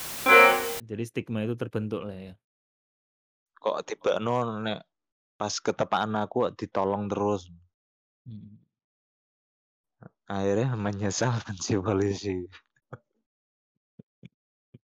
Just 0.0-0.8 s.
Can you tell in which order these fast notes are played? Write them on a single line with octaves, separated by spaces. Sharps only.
C4 F#3 A#3